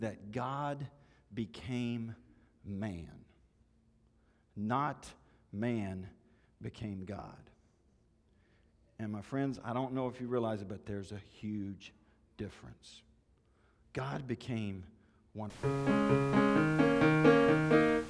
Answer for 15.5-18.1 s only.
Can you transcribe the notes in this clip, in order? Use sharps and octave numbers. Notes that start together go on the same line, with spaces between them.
C#3
G#3 C#4
C#3
G#3 C#4
D#3
A#3 C#4
D#3
A#3 C#4
D#3
A#3 D#4